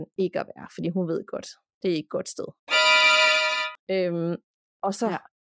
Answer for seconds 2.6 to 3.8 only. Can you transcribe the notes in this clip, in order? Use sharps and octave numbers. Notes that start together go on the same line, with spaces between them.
D#5 B5 D#6 F6 A6 D7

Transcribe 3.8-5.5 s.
Øhm, og så ja.